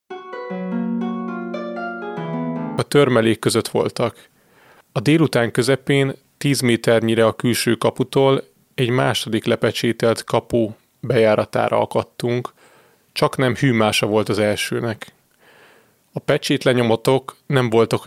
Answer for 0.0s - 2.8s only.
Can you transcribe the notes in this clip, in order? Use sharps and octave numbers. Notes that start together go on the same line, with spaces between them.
F#4
B4
F#3
A#3
F#4
F4
D5
F5
G#4
E3
B3
D2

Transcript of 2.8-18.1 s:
a törmelék között voltak. A délután közepén 10 méternyire a külső kaputól egy második lepecsételt kapu bejáratára akadtunk, csak nem hűmása volt az elsőnek. A pecsét lenyomatok nem voltak